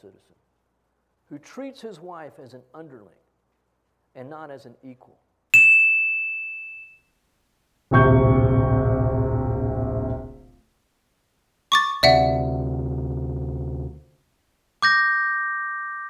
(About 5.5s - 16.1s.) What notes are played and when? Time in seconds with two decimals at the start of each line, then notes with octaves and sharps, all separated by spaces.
5.54 E7
7.91 D1 A#1 C3 C#6 G6
11.72 C#6 D6 A6
12.03 D2 C3 D5 E5 F#5
14.82 D6 G6 A#6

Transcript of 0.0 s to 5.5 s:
citizen who treats his wife as an underling and not as an equal,